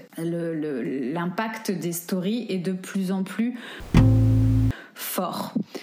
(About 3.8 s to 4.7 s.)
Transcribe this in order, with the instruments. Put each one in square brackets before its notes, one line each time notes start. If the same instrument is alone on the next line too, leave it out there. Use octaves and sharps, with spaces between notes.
[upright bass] A1 C4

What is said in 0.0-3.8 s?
L'impact des stories est de plus en plus